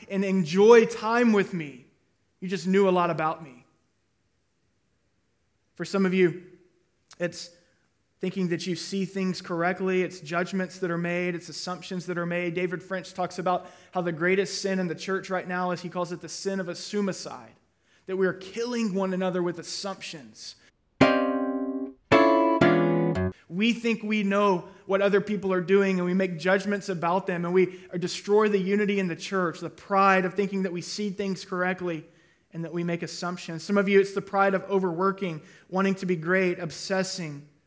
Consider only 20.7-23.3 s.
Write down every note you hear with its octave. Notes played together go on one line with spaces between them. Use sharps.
C4 C#4 G4 D5 D#5 F5
C#4 D4 E4 F4 A4 C#5
E3 G#3 B3 C#4 D4 F4
F#2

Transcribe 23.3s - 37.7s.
We think we know what other people are doing and we make judgments about them and we destroy the unity in the church, the pride of thinking that we see things correctly and that we make assumptions. Some of you, it's the pride of overworking, wanting to be great, obsessing,